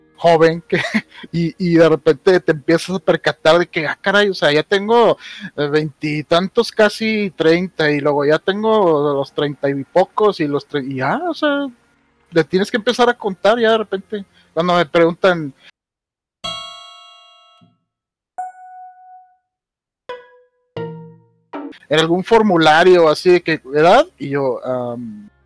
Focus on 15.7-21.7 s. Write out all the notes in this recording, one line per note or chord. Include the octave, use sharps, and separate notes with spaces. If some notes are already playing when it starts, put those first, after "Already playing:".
E5 F5 C#6
F#5
B4 G#6
A#2 E3 A#4 A#5
C#4 D4 E4 G4 A#4